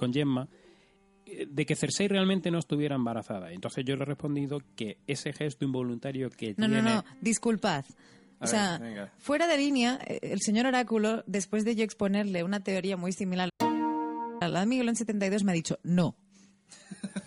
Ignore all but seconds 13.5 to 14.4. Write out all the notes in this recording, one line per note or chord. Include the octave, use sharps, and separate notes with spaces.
A#3 D#4